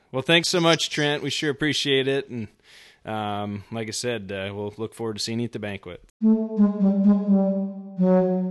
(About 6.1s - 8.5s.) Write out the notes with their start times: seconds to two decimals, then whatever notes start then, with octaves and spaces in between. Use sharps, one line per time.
6.22 A3
6.57 G#3
6.80 G3
7.04 G#3
7.27 G3
7.98 F#3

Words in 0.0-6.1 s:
Well, thanks so much, Trent. We sure appreciate it, and um, like I said, uh, we'll look forward to seeing you at the banquet.